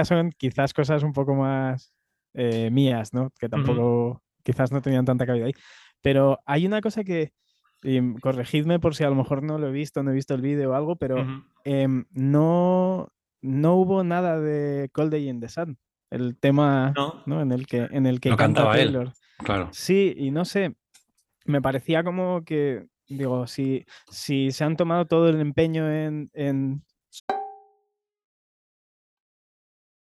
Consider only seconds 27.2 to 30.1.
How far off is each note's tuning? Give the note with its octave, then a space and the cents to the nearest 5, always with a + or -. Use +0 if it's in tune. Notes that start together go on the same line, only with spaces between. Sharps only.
G#4 +0 G5 +0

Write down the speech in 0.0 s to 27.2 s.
son quizás cosas un poco más eh, mías, ¿no? Que tampoco, quizás no tenían tanta cabida ahí. Pero hay una cosa que, y corregidme por si a lo mejor no lo he visto, no he visto el vídeo o algo, pero em, no, no hubo nada de Cold Day in the Sun, el tema No. ¿no? en el que, en el que canta cantaba él. Taylor. Claro. Sí, y no sé, me parecía como que, digo, si, si se han tomado todo el empeño en, en,